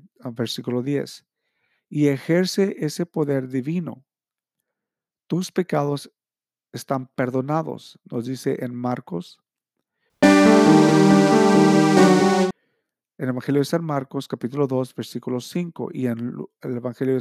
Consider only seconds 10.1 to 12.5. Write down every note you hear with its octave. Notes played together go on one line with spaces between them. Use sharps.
G3 D4 G4
A3
D#3
D#3
D4
A3
D#3
D#3
F#3 D4 F#4
G3